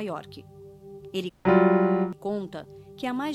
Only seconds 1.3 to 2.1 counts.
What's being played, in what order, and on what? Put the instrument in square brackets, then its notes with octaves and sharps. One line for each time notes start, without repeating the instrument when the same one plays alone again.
[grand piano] F#3 G3 F4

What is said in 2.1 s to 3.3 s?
conta que há mais